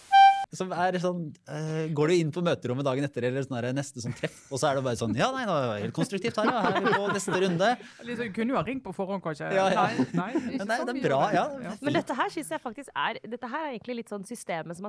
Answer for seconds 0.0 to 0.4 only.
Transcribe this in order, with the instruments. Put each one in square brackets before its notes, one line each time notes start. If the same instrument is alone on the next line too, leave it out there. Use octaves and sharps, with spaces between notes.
[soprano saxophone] G5